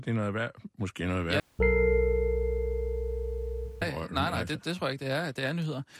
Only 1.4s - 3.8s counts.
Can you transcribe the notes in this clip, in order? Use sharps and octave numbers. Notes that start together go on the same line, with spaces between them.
B1 A4 A#4 C7